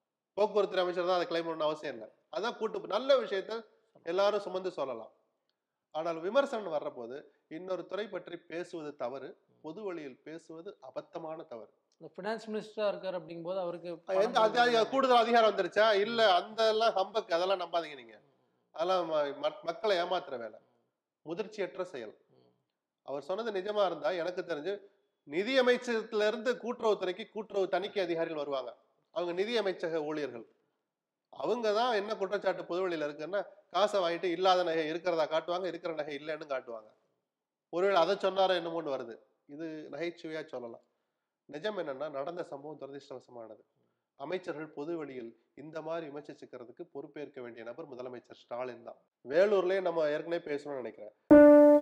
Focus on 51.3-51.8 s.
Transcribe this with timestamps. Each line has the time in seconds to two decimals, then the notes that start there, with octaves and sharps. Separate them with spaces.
51.31 D4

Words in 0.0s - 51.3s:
போக்குவரத்து அமைச்சர் தான் அதை கிளைம் பண்ணணும்னு அவசியம் இல்லை. அதான் கூட்டு நல்ல விஷயத்த எல்லாரும் சுமந்து சொல்லலாம். ஆனால் விமர்சனம் வர்றபோது இன்னொரு துறை பற்றி பேசுவது தவறு பொது வழியில் பேசுவது அபத்தமான தவறு. இந்த ஃபினான்ஸ் மினிஸ்டரா இருக்காரு அப்படிங்கும்போது அவருக்கு கூடுதல் அதிகாரம் வந்துருச்சா? இல்ல அந்த எல்லாம் ஹம்பக்கு அதெல்லாம் நம்பாதீங்க நீங்க. அதெல்லாம் மக்களை ஏமாத்துற வேலை. முதிர்ச்சியற்ற செயல். அவர் சொன்னது நிஜமா இருந்தா எனக்கு தெரிஞ்சு நிதி அமைச்சகத்துல இருந்து கூட்டுறவுத்துறைக்கு கூட்டுறவு தணிக்கை அதிகாரிகள் வருவாங்க. அவங்க நிதி அமைச்சக ஊழியர்கள். அவங்க தான் என்ன குற்றச்சாட்டு பொதுவெளியில் இருக்குன்னா காசை வாங்கிட்டு இல்லாத நகை இருக்கிறதா காட்டுவாங்க இருக்கிற நகை இல்லைன்னு காட்டுவாங்க. ஒருவேளை அதை சொன்னாரோ என்னமோன்னு வருது. இது நகைச்சுவையா சொல்லலாம். நிஜம் என்னன்னா நடந்த சம்பவம் துரதிருஷ்டவசமானது. அமைச்சர்கள் பொது வெளியில் இந்த மாதிரி விமர்சிச்சுக்கிறதுக்கு பொறுப்பேற்க வேண்டிய நபர் முதலமைச்சர் ஸ்டாலின் தான். வேலூர்லேயே நம்ம ஏற்கனவே பேசணும்னு நினைக்கிறேன்.